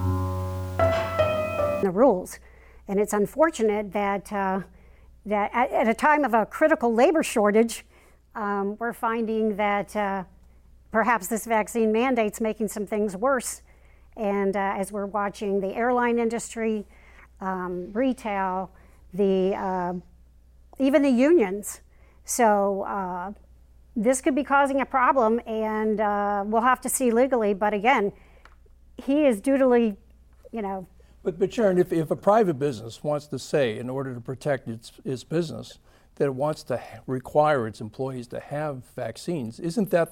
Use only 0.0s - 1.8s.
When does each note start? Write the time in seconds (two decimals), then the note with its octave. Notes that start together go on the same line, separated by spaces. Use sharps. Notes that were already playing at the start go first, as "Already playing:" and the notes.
Already playing: F#2
0.79 E5
1.19 D#5
1.58 D5